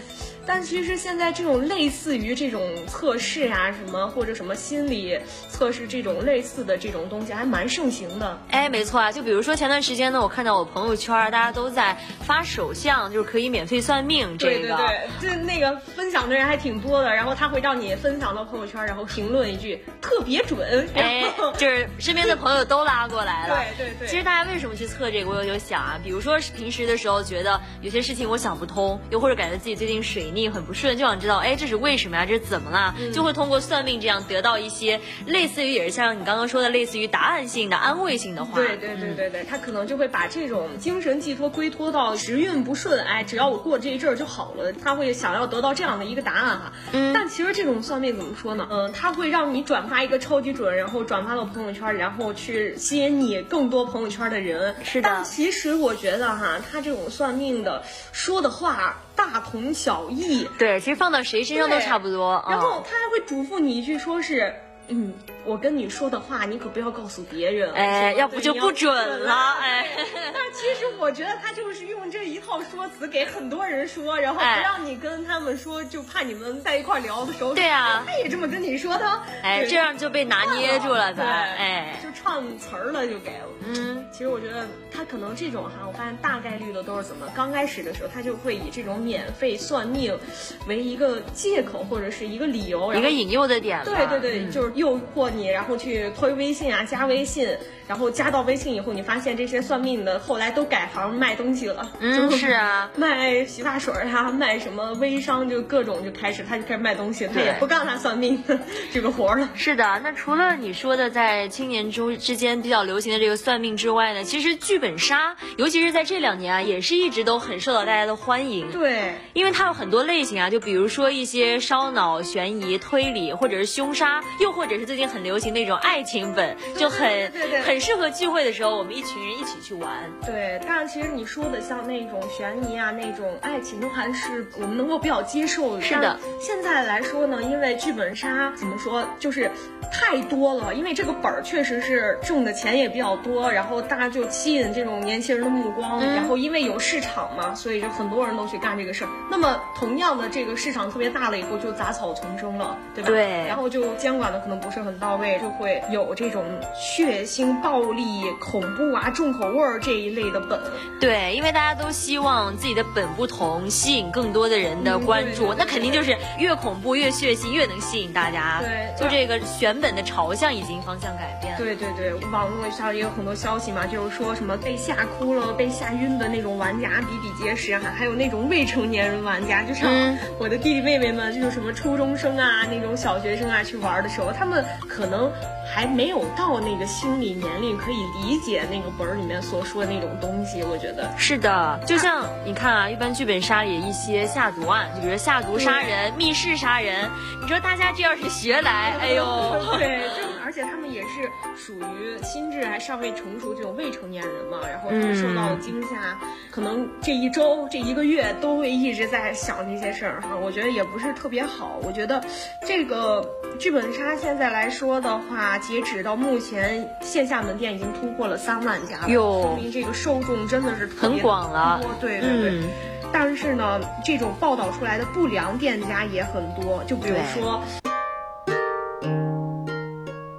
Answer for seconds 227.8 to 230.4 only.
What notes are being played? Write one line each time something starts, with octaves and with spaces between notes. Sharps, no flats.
C5 D5 D#5 G#5
G4 A4 A#4 D#5
D#3 C#4
A#4 C6
C#5